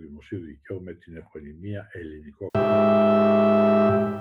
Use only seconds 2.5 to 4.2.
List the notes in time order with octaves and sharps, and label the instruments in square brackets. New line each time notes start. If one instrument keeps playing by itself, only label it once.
[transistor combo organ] G#2 G4 E5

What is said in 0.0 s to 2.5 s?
δημοσίου δικαίου με την επωνυμία ελληνικό